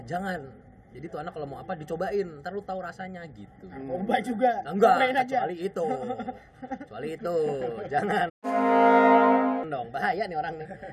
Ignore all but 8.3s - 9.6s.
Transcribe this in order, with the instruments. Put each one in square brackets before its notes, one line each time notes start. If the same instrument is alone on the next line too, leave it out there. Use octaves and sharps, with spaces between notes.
[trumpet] G#3 [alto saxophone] C4 [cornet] A#4 [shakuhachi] F5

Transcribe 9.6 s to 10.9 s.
dong bahaya nih orang nih.